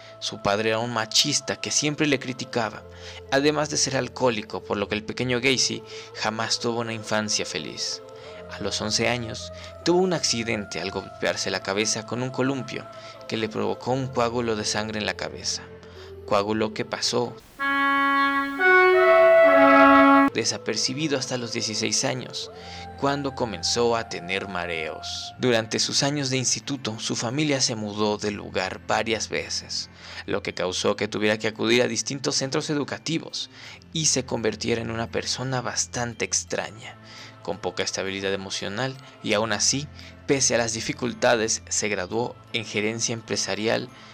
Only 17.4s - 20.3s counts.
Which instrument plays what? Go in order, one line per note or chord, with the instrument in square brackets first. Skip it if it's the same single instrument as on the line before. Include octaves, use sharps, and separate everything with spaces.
[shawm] C#4
[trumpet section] F#4 [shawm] F#5
[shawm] E5
[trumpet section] C#4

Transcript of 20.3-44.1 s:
desapercibido hasta los 16 años, cuando comenzó a tener mareos. Durante sus años de instituto, su familia se mudó del lugar varias veces, lo que causó que tuviera que acudir a distintos centros educativos y se convirtiera en una persona bastante extraña, con poca estabilidad emocional y aún así, pese a las dificultades, se graduó en gerencia empresarial